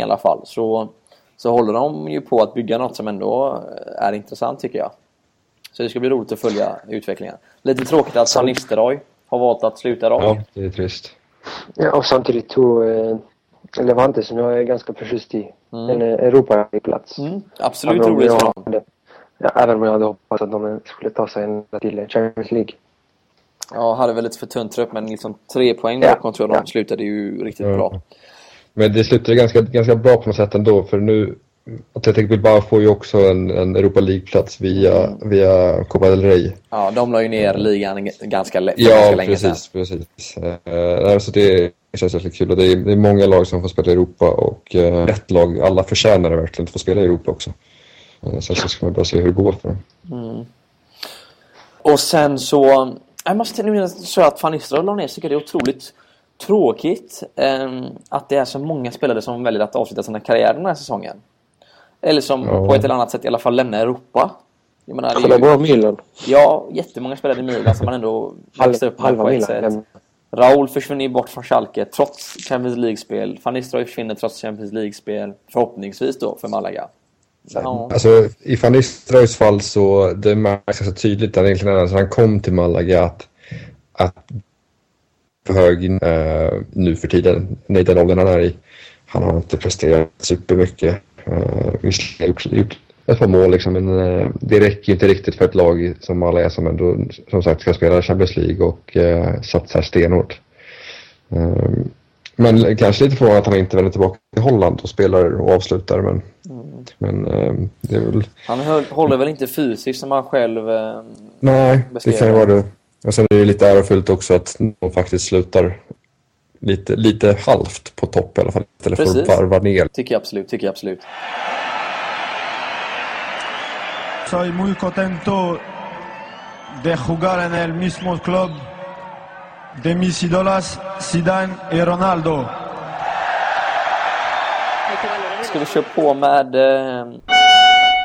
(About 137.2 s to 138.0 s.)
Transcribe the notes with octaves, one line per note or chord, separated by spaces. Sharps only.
F#5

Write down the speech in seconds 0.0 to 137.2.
i alla fall. Så, så håller de ju på att bygga något som ändå är intressant tycker jag. Så det ska bli roligt att följa utvecklingen. Lite tråkigt att Van Nistelrooy har valt att sluta då. Ja, det är trist. Ja, och samtidigt tog eh, Levante som jag är ganska förtjust i en eh, Europaplats. Mm, absolut roligt för dem. hade- Ja, även om jag hade hoppats att de skulle ta sig ända till Champions League. Ja, hade väl lite för tunt trupp, men liksom tre poäng Ja, bakom tror jag de ja. slutade ju riktigt Ja. bra. Men det slutade ganska, ganska bra på något sätt ändå för nu Athletic Bilbao får ju också en, en Europa League-plats via, via Copa del Rey. Ja, de la ju ner ligan g- ganska, lä- Ja, ganska länge sedan. precis. precis. Uh, så det känns väldigt kul. Och det, är, det är många lag som får spela i Europa och uh, ett lag, alla förtjänar det verkligen att få spela i Europa också. Uh, sen så ska man bara se hur det går för dem. Och sen så... Jag måste nu säga att Van Nistelrooy la ner så tycker jag det är otroligt tråkigt ehm, att det är så många spelare som väljer att avsluta sina karriärer den här säsongen. Eller som Ja. på ett eller annat sätt i alla fall lämnar Europa. Jag menar, det Kolla är ju, bara Milan. ja, jättemånga spelare i Milan som man ändå Halv, växte upp halva på ett Milan. sätt. Raul försvinner bort från Schalke trots Champions League-spel. Van Nistelrooy försvinner trots Champions League-spel. Förhoppningsvis då för Malaga. Ja. Alltså, I Van Nistelrooys fall så det märks så tydligt att egentligen när han kom till Malaga att, att för hög eh, nu för tiden, i den åldern han är i. Han har inte presterat supermycket. Uh, visserligen gjort, gjort ett par mål liksom, men eh, det räcker inte riktigt för ett lag som Malaga som ändå som sagt ska spela Champions League och uh, satsar stenhårt. Eh, men kanske lite förvånad att han inte vänder tillbaka till Holland och spelar och avslutar. Men, men eh, det är väl... Han höll, håller väl inte fysiskt som han själv... Eh, Nej, det Beskrev kan ju det. vara det. Och sen är det lite ärofyllt också att de faktiskt slutar lite, lite halvt på topp i alla fall. Istället för att Precis. varva ner. tycker jag absolut, tycker jag absolut. Soy muy contento de jugar en el mismo club de mis ídolas Zidane y Ronaldo. Ska vi köra på med... Eh,